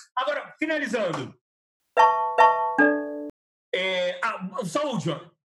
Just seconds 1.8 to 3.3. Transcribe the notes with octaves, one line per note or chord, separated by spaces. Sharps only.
B4 E5 A5 C#6
B4 E5 A5 C#6
D4 A4 D5